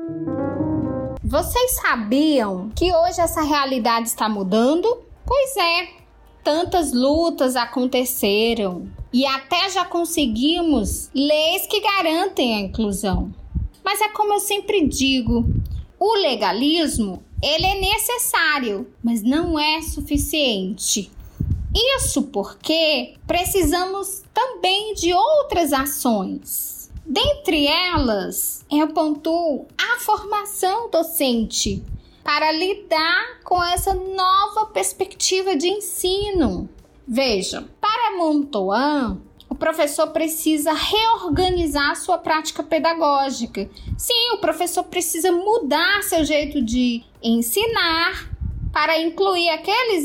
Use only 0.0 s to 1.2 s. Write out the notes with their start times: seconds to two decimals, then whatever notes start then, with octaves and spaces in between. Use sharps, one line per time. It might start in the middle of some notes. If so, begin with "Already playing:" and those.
Already playing: E4
0.08 D#3
0.25 G2 C4
0.38 F#3 C#4
0.49 D4
0.59 C#2 D#4
0.76 B2
0.85 C4